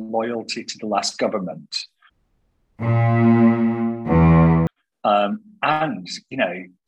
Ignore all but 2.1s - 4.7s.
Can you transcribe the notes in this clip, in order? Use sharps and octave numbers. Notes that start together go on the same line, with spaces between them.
A#2
E2